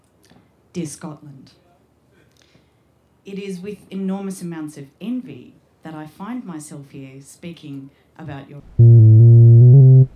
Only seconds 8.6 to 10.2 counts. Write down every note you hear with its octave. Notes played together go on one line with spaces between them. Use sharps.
A#2
A2
A#2
B2
C#3
C3